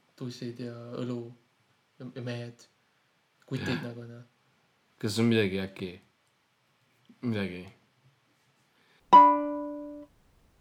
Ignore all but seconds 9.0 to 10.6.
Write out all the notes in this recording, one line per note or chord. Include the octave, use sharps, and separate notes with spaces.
D4 B5